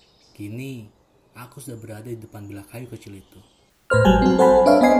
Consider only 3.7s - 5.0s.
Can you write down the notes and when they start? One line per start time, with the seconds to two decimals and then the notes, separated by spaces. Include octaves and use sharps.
3.90 A2 B4 C5 F6
4.05 G#1 F#3 G3 G#5 A5
4.22 C4 F#4
4.39 A4 C5 F#5 G#5 A5 B5
4.66 D4 B4 C#5 E5 F5
4.81 B3 C5 D#5 G#5 C7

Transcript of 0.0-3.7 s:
Kini, aku sudah berada di depan bilah kayu kecil itu.